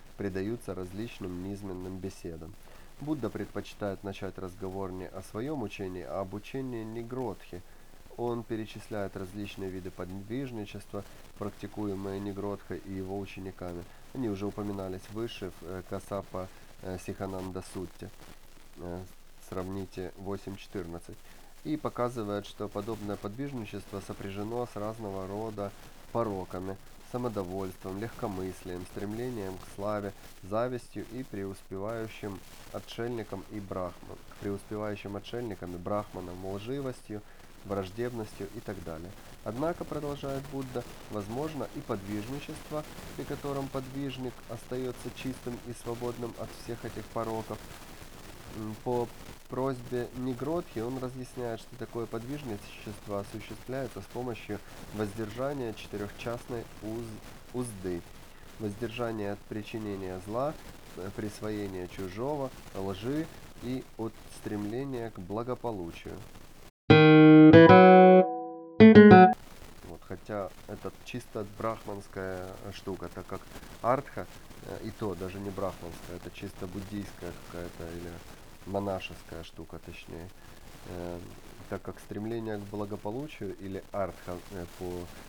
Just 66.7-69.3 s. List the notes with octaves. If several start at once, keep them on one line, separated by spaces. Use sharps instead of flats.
D#3
E3
F#3
A3
G#3
F#3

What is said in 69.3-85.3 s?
Вот, хотя это чисто брахманская штука, так как артха э, и то даже не брахманская, это чисто буддийская какая-то или монашеская штука точнее. Э, так как стремление к благополучию или артха э, по